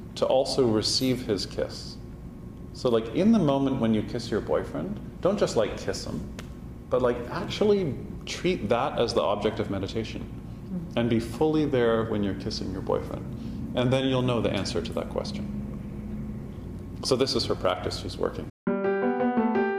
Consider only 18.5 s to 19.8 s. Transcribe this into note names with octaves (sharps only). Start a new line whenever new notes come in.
G3
G4
B3
B3
A3
G4